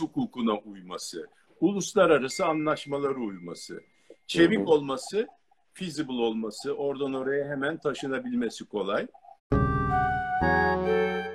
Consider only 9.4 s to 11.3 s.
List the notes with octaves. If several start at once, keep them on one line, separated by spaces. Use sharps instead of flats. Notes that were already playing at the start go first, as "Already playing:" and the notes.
D#1 C2 C#3 G4
F#5
E2 F#3 G#4 C#5 A#5
A4 G5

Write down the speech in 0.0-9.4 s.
hukukuna uyması. Uluslararası anlaşmalara uyması. Çevik Hı hı. olması feasible olması oradan oraya hemen taşınabilmesi kolay.